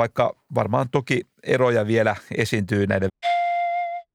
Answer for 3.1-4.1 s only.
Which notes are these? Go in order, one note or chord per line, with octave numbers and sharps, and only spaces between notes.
F5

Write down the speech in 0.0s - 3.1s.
vaikka varmaan toki eroja vielä esiintyy näiden